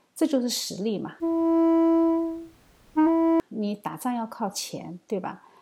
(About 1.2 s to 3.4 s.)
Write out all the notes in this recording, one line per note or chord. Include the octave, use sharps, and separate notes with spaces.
E4
D#4
E4